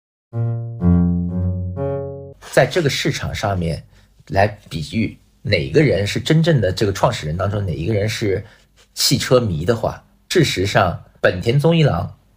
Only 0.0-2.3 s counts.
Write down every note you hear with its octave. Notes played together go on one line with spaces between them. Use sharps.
A#2
F2
F#2
C#3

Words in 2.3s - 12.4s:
在这个市场上面来比喻哪个人是真正的这个创始人当中哪一个人是汽车迷的话，事实上本田宗一郎